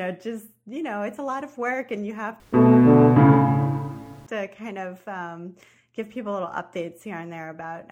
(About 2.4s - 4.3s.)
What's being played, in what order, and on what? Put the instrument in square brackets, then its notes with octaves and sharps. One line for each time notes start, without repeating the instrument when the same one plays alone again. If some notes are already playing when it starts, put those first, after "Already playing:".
[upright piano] B2 [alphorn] A3
[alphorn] D3
[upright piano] A2 C#3